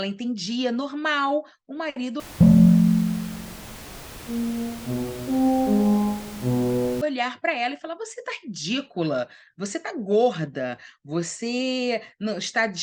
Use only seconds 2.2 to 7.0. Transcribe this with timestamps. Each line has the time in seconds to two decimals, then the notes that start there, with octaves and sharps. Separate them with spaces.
2.41 F3 A3
4.29 A#3
4.85 B2
5.28 C4
5.67 G#3
6.43 B2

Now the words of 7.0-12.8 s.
olhar para ela e falar: você está ridícula, você está gorda, você não está,